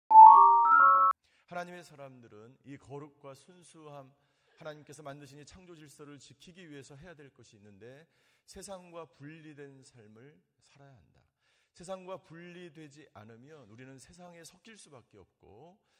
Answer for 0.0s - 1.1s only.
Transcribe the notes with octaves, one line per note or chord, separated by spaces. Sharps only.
A5
A#5
C#6
G4 A#5 D6
E6
F6
C#5 C#6 E6
C#6 E6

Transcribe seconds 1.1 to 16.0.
하나님의 사람들은 이 거룩과 순수함 하나님께서 만드신 이 창조 질서를 지키기 위해서 해야 될 것이 있는데 세상과 분리된 삶을 살아야 한다. 세상과 분리되지 않으면 우리는 세상에 섞일 수밖에 없고